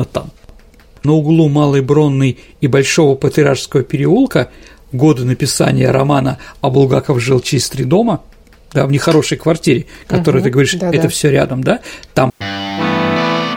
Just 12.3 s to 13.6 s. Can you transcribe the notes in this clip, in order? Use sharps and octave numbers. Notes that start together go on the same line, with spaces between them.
G2
E3 A3 B3
C4 D5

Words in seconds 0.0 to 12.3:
там на углу Малой Бронной и Большого Патриаршского переулка годы написания романа «А Булгаков жил через три дома», да, в нехорошей квартире, которую угу, ты говоришь, да, это да. все рядом, да, там